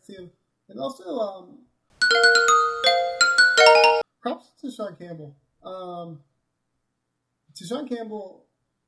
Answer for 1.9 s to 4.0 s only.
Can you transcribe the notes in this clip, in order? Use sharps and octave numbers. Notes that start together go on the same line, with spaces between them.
F#6
A#4 F5 F6
F#6
F6
D#6
C5 F5
F6
F#6
A#4 D#5 F#5 F6
A#5
G#5
A#5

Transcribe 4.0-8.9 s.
props to Sean Campbell. Um, to Sean Campbell,